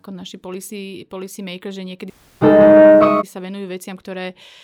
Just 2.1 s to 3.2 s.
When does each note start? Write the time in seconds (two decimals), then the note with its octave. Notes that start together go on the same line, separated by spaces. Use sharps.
2.41 G3 G#3 D#4 A4
2.60 G#3
3.00 E5 C#6 D#6